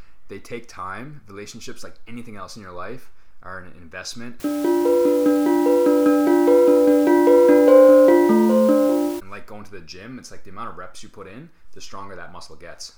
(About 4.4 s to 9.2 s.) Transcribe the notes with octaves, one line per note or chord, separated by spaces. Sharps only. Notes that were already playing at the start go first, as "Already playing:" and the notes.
D4
F4
B4
D4
D4
F4
B4
D4
D4
F4
B4
D4
D4
F4
B4
D4
C5
D4
F4
A3
C5
D4
F4